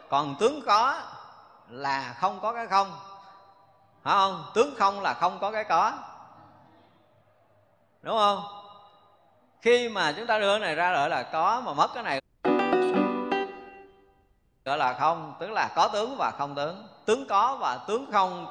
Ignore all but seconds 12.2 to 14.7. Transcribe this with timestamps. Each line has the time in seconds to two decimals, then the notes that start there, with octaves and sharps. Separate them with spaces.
12.45 E3 B3 D4 F#4
12.59 G4
12.72 F#4
12.94 G3 B3 D4
13.32 G4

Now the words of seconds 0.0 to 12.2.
Còn tướng có là không có cái không. Phải không tướng không là không có cái có. Đúng không? Khi mà chúng ta đưa cái này ra gọi là có mà mất cái này